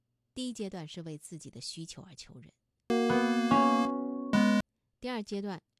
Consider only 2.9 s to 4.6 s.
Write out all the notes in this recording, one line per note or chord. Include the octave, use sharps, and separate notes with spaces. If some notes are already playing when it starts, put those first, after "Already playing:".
Already playing: A#3 F#4 A#4
B3
C#4
G#3 B3